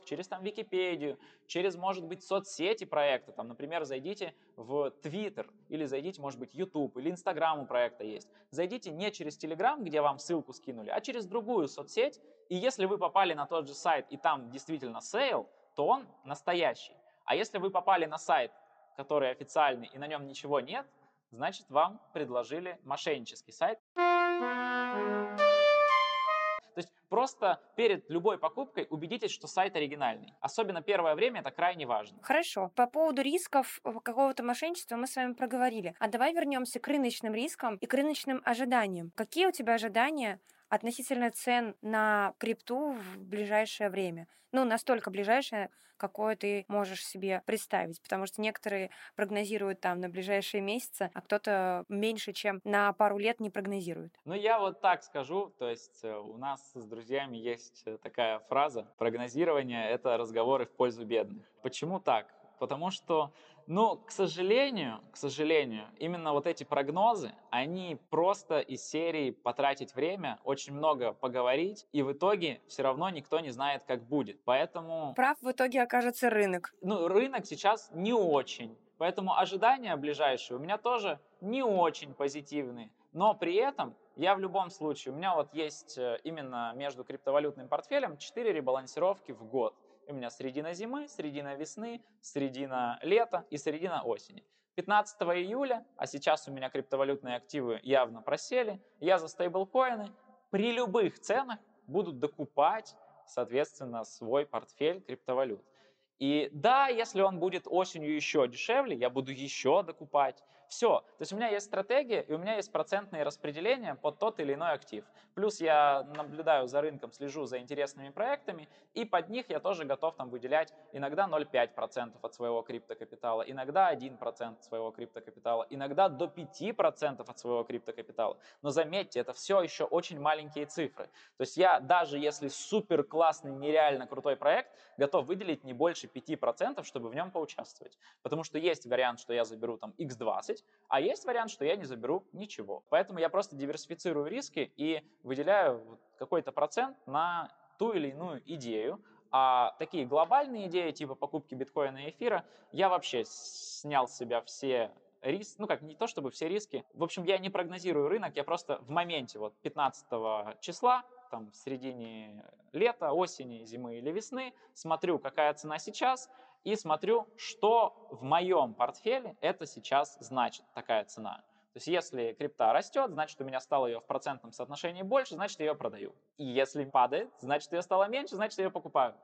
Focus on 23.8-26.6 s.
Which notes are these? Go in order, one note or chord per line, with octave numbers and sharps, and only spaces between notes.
F4
B3
G#3
D5
C6
D#5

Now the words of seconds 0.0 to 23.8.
через там Википедию, через, может быть, соцсети проекта. Там, например, зайдите в Twitter или зайдите, может быть, YouTube или Instagram у проекта есть. Зайдите не через Telegram, где вам ссылку скинули, а через другую соцсеть. И если вы попали на тот же сайт и там действительно sale, то он настоящий. А если вы попали на сайт, который официальный и на нем ничего нет, значит вам предложили мошеннический сайт.